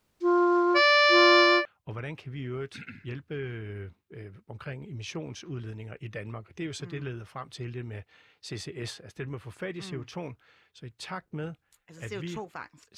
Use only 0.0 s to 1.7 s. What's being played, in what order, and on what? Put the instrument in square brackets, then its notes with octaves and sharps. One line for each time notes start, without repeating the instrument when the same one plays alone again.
[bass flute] F4
[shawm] D5
[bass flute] F4